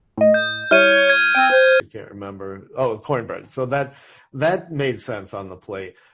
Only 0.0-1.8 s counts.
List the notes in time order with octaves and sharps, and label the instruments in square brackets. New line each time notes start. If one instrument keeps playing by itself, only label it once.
[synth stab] A2 D#5
[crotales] G6
[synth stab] G3 E4 [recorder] C#5 [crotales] F6 D#7
[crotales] G#6
[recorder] C4 [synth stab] G5 D#7
[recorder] C5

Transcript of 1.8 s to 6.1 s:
I can't remember. Oh, cornbread. So that, that made sense on the plate.